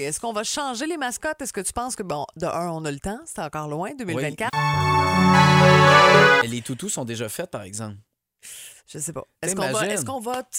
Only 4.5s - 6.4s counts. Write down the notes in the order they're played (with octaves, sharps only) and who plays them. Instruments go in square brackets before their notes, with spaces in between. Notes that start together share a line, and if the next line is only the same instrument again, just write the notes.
[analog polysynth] D3 A5 C#6
F#2
A5 C#6
F#2
A5 C#6
F#3
D3 G#5 B5
F#2
A4 C#5
F#2
B4 D5
F#3
C#3 G#4 B4